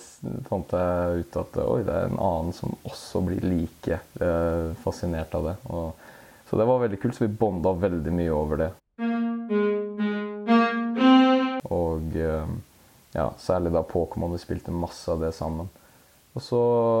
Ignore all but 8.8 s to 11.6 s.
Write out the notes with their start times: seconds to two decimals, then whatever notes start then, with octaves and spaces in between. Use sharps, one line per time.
9.00 A#3
9.50 G#3
9.99 G#3
10.48 A#3
10.98 C4